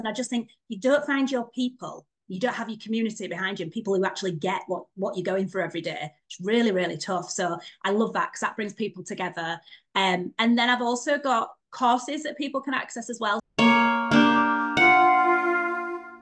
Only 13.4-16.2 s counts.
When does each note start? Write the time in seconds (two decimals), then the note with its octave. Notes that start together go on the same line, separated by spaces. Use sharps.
13.59 A#3 C#5
14.11 A#3 D4 G4
14.77 F4 F#5